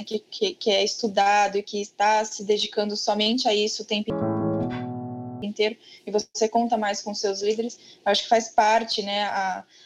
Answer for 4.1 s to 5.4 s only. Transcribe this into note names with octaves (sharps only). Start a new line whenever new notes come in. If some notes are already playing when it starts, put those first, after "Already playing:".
Already playing: E3 G#3 C#4
A2
E3 G#3 C#4
B2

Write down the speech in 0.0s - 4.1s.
que, que, que é estudado e que está se dedicando somente a isso o tempo